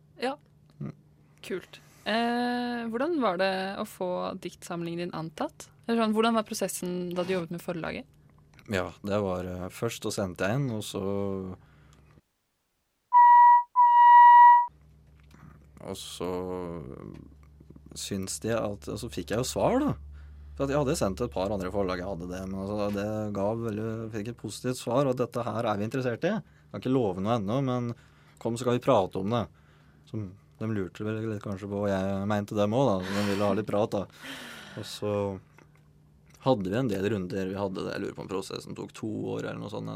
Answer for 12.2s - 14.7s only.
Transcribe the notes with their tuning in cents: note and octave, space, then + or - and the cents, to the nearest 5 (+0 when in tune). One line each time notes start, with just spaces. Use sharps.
B5 -40
B5 -45